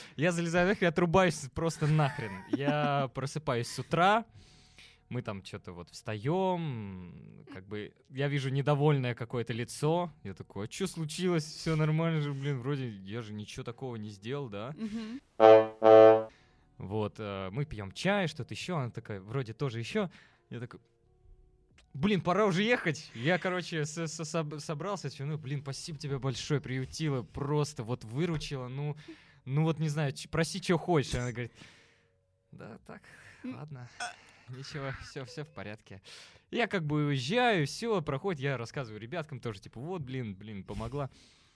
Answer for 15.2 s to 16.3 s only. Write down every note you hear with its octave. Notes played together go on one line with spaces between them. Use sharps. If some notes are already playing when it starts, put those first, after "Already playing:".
A2
A2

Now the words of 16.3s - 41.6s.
Вот, э, мы пьем чай, что-то еще, она такая, вроде тоже еще, я такой, блин, пора уже ехать. Я, короче, с -с собрался, ну, блин, спасибо тебе большое, приютила, просто вот выручила, ну, ну вот не знаю, проси, что хочешь. Она говорит, да, так, ладно. Ничего, все, все в порядке. Я как бы уезжаю, все, проходит, я рассказываю ребяткам тоже, типа, вот, блин, блин, помогла.